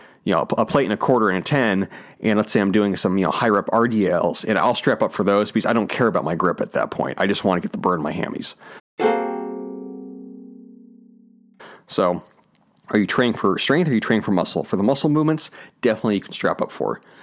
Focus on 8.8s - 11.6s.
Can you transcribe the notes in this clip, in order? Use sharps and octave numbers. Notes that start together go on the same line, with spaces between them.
G3 A#3 C4 F#4 G#4 A4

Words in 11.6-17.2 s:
So, are you training for strength or are you training for muscle? For the muscle movements, definitely you can strap up for.